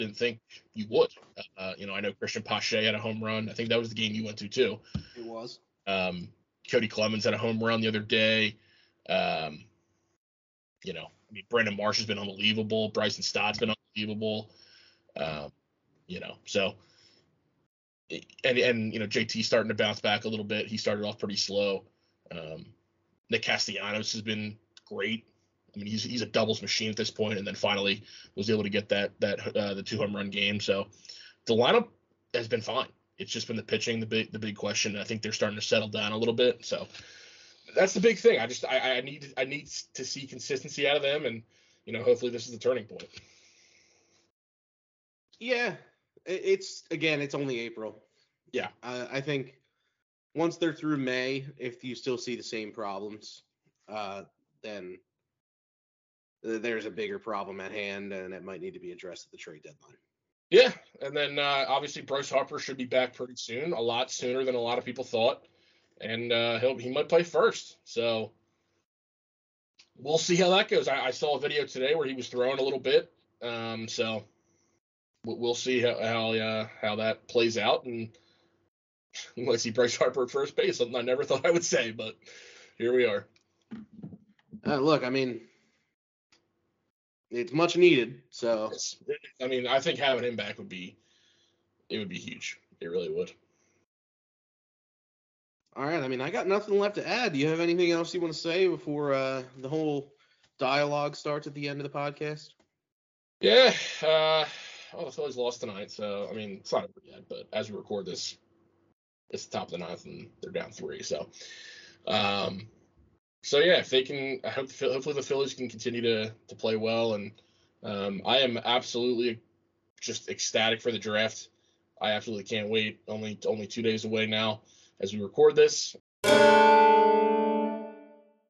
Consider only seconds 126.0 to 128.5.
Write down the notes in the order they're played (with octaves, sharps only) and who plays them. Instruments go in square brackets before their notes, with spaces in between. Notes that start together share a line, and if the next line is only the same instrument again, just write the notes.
[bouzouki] G#3 A3 D4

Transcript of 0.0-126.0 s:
didn't think you would. Uh, you know, I know Cristian Pache had a home run. I think that was the game you went to too. It was. Um, Cody Clemens had a home run the other day. Um, you know, I mean, Brandon Marsh has been unbelievable. Bryson Stott's been unbelievable. Um, you know, so and and you know JT starting to bounce back a little bit. He started off pretty slow. Um, Nick Castellanos has been great. I mean, he's he's a doubles machine at this point, and then finally was able to get that that uh, the two home run game. So the lineup has been fine. It's just been the pitching, the big the big question. I think they're starting to settle down a little bit. So that's the big thing. I just I, I need I need to see consistency out of them, and you know hopefully this is the turning point. Yeah, it's again, it's only April. Yeah. I, I think once they're through May, if you still see the same problems, uh, then there's a bigger problem at hand, and it might need to be addressed at the trade deadline. Yeah, and then uh, obviously Bryce Harper should be back pretty soon, a lot sooner than a lot of people thought, and uh, he'll he might play first. So we'll see how that goes. I, I saw a video today where he was throwing a little bit, um, so we'll, see how how, uh, how that plays out, and might see Bryce Harper at first base. Something I never thought I would say, but here we are. Uh, look, I mean, it's much needed. So It's- I mean, I think having him back would be it would be huge. It really would. all right, I mean, I got nothing left to add. Do you have anything else you want to say before uh, the whole dialogue starts at the end of the podcast? Yeah, uh, well, the Phillies lost tonight, so I mean it's not over yet. But as we record this, it's the top of the ninth, and they're down three. So, um, so yeah, if they can, I hope hopefully the Phillies can continue to to play well, and um, I am absolutely just ecstatic for the draft. I absolutely can't wait. Only only two days away now as we record this.